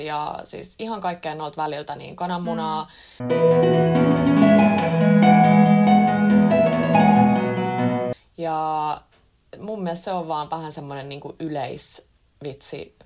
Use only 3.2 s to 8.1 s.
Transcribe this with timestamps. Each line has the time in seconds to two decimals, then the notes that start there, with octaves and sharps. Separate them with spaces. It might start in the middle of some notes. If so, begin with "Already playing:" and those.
Already playing: B2
3.30 E3 B4
3.51 E2
3.63 F#4
3.73 E3
3.95 E2 C#4
4.11 C#4
4.16 E2
4.26 C#4
4.36 G#3
4.42 E5
4.58 F#2 G#5
4.80 E3
5.01 G#3
5.22 E3 F#5
5.44 G#3
5.66 G#3
5.87 E2 F#5
6.07 G#3
6.30 E2
6.50 E2 E5
6.66 C#5
6.73 E2
6.83 C#5
6.93 G#3 G#5
6.99 F#5
7.15 B2
7.36 F#3
7.57 F#3
7.78 B2